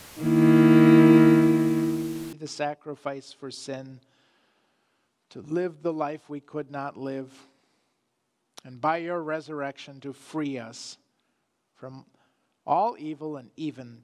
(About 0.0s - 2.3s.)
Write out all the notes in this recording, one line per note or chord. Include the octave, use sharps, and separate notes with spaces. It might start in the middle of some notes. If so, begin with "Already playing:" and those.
D#3 A#3 E4